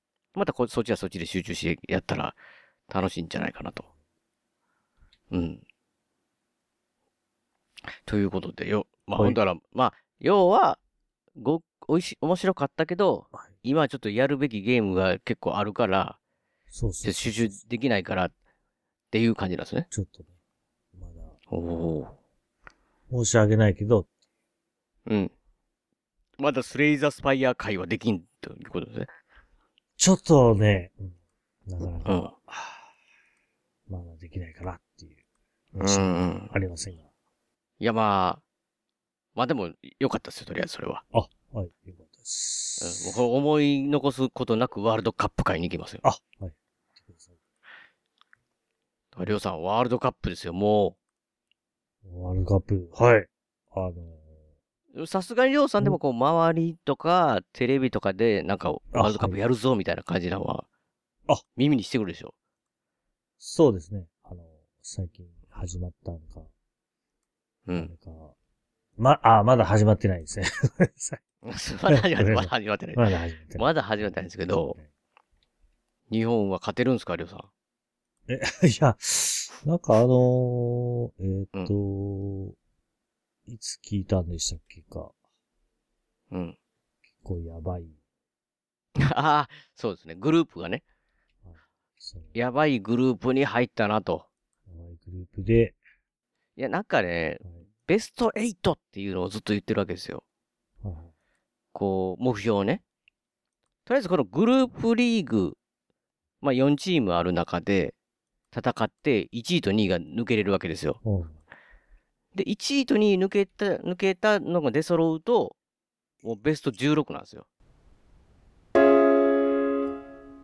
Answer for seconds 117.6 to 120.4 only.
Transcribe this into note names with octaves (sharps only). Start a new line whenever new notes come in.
C#4 F4 G#4 E5